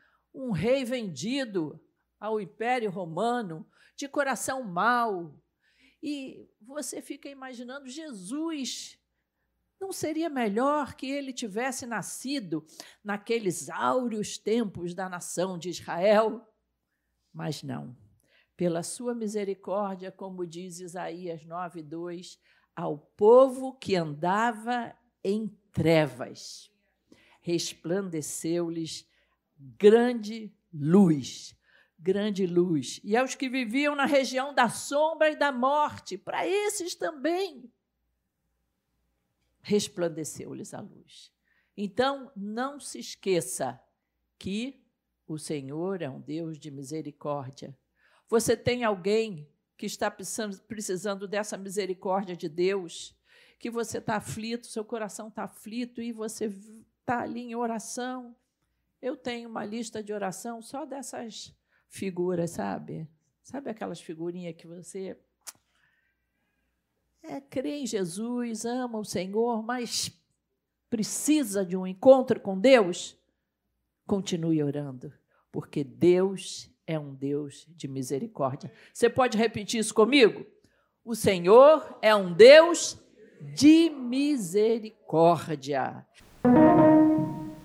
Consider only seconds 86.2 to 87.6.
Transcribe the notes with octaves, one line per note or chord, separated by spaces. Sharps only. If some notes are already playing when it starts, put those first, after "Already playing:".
B3
D#4
F4
D#4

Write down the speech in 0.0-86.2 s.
um rei vendido ao Império Romano, de coração mau. E você fica imaginando Jesus não seria melhor que ele tivesse nascido naqueles áureos tempos da nação de Israel? Mas não. Pela sua misericórdia, como diz Isaías 9:2, ao povo que andava em trevas, resplandeceu-lhes grande luz, grande luz. E aos que viviam na região da sombra e da morte, para esses também resplandeceu-lhes a luz. Então, não se esqueça que o Senhor é um Deus de misericórdia. Você tem alguém que está precisando dessa misericórdia de Deus, que você está aflito, seu coração está aflito e você está ali em oração. Eu tenho uma lista de oração só dessas figuras, sabe? Sabe aquelas figurinhas que você é, crê em Jesus, ama o Senhor, mas precisa de um encontro com Deus? Continue orando, porque Deus é um Deus de misericórdia. Você pode repetir isso comigo? O Senhor é um Deus de misericórdia.